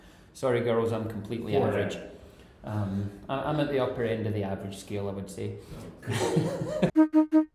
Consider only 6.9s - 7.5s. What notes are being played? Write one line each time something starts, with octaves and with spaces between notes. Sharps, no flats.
D#4
D#4
D#4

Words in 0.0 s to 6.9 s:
Sorry, girls, I'm completely Poor average. Um, I- I'm at the upper end of the average scale, I would say.